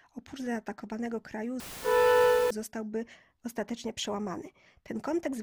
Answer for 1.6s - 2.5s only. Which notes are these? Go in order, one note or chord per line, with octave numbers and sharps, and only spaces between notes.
A4 B4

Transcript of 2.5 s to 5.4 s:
zostałby ostatecznie przełamany. Ten kontekst